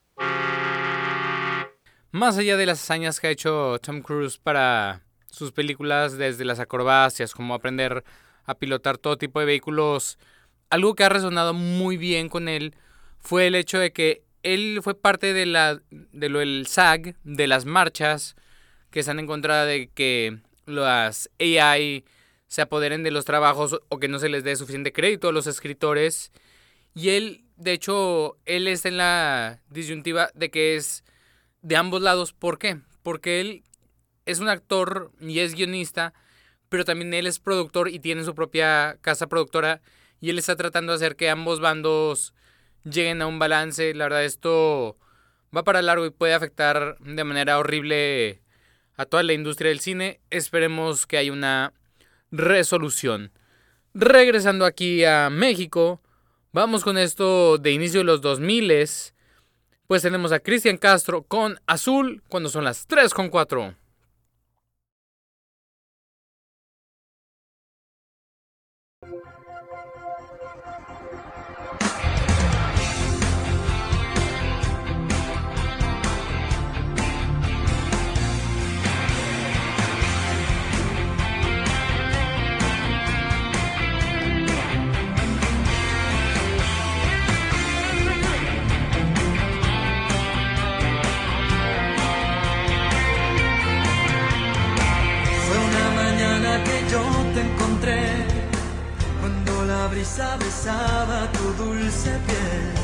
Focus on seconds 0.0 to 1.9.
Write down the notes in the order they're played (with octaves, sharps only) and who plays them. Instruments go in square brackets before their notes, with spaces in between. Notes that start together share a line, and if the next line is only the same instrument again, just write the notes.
[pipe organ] C#3 F3 C#4 F#4 G4